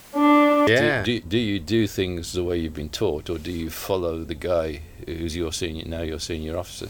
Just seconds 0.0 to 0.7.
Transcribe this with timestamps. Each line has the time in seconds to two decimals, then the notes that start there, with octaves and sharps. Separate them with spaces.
0.16 D4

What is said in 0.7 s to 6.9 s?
Yeah. Do, do, do you do things the way you've been taught, or do you follow the guy who's your senior now your senior officer?